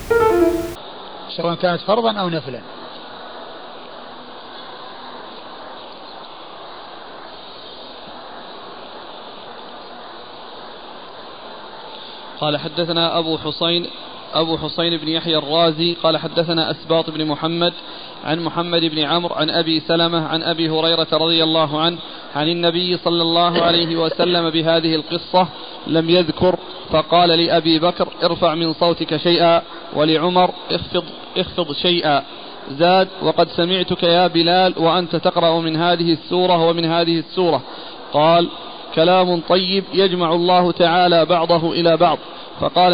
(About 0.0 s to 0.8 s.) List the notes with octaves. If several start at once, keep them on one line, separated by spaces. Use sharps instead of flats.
A#4
A4
F4
E4